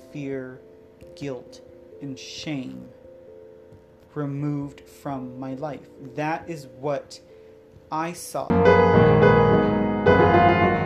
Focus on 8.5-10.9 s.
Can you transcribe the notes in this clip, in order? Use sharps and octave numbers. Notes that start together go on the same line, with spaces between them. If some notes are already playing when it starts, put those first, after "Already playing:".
Already playing: F#2 F3 A#3
G#4 B4
A#1 G#2 D#3 F#3 A#3
G#4 B4
G#2 F#3 B3 D#4
G#1 F#2 F3 A#3 G#4 B4
F4 G#4
F4
F4
D#3 F#3 F#4